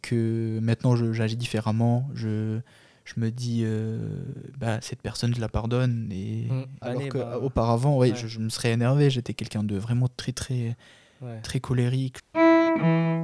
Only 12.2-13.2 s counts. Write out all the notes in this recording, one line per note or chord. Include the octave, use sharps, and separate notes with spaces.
E4
E3